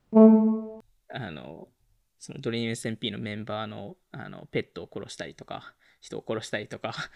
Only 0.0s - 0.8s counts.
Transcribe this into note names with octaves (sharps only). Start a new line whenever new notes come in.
A3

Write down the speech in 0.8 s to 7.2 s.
あの、そのドリーム SMP のメンバーの、あの、ペットを殺したりとか、人を殺したりとか、